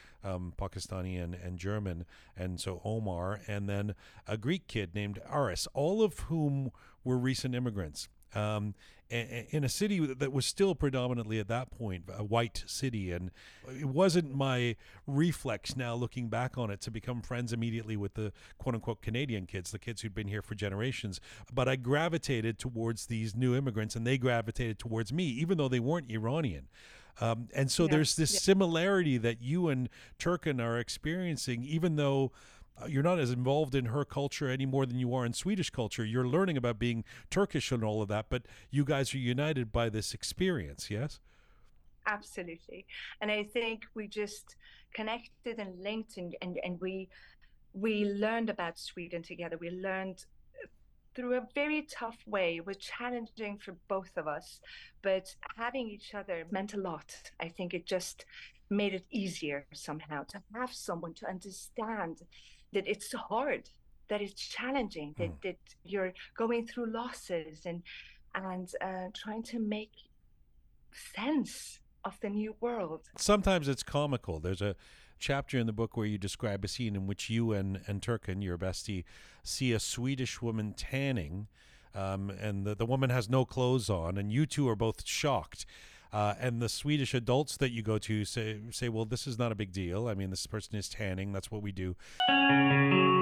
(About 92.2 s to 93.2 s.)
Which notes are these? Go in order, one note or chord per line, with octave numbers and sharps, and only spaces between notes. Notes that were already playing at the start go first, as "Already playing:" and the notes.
Already playing: F#5
C#4
C#3
C#3
F#3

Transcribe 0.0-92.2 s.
um, Pakistani and, and German, and so Omar, and then a Greek kid named Aris, all of whom were recent immigrants. Um, in a city that was still predominantly at that point a white city. And it wasn't my reflex now looking back on it to become friends immediately with the quote unquote Canadian kids, the kids who'd been here for generations. But I gravitated towards these new immigrants and they gravitated towards me, even though they weren't Iranian. Um, and so yes, there's this yes. similarity that you and Turkan are experiencing, even though you're not as involved in her culture any more than you are in Swedish culture. You're learning about being Turkish and all of that, but you guys are united by this experience, yes? Absolutely. And I think we just connected and linked and, and, and we we learned about Sweden together. We learned through a very tough way. It was challenging for both of us, but having each other meant a lot. I think it just made it easier somehow to have someone to understand that it's hard, that it's challenging, that, mm. that you're going through losses and and uh, trying to make sense of the new world. Sometimes it's comical. There's a chapter in the book where you describe a scene in which you and, and Turkan, your bestie, see a Swedish woman tanning. Um, and the, the woman has no clothes on, and you two are both shocked. Uh, and the Swedish adults that you go to say, say, well, this is not a big deal. I mean, this person is tanning. That's what we do.